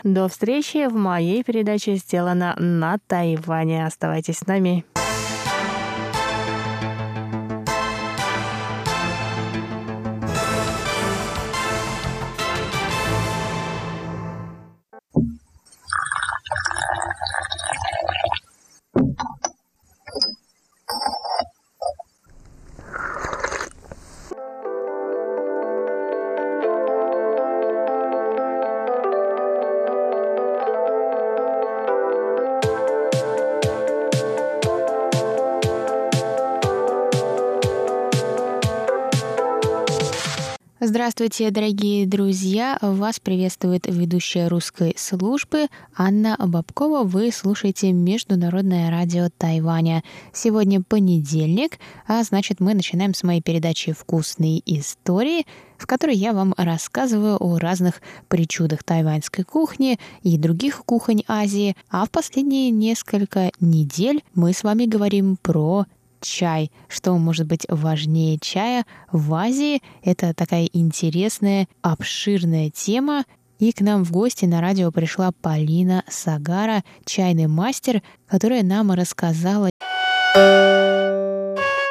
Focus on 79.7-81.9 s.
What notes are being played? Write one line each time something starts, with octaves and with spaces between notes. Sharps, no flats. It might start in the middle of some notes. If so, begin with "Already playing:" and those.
F#5
G3
C#5